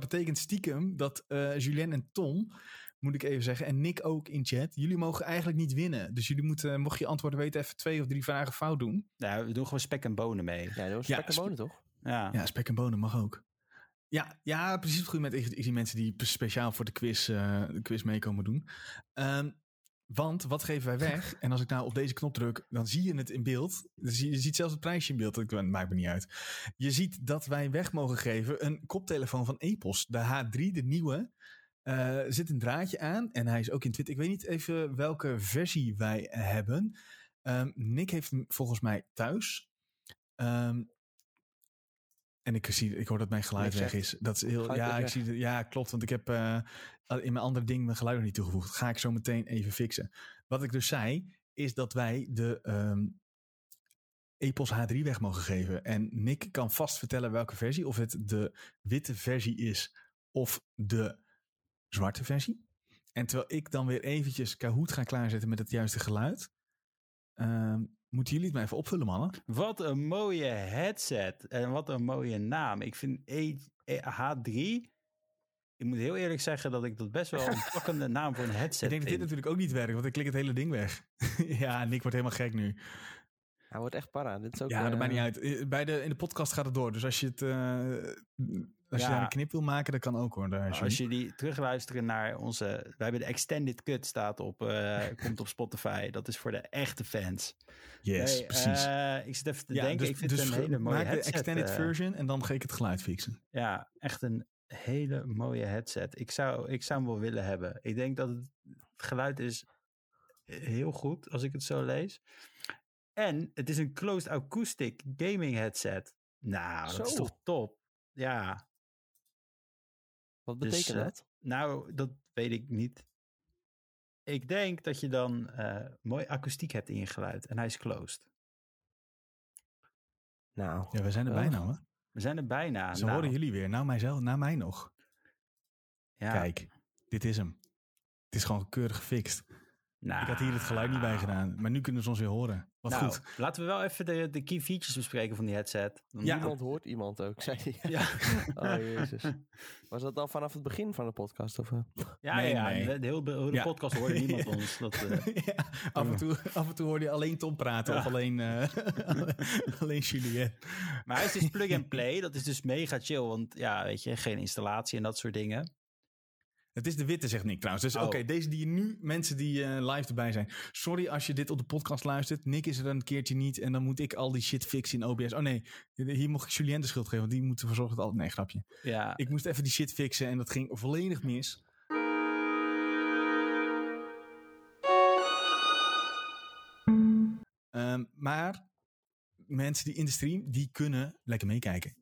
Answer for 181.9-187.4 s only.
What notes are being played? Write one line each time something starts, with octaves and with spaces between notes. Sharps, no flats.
A#3 D#4 G#4 A#4 B4
F#4 C#5
D#6 F#6
A3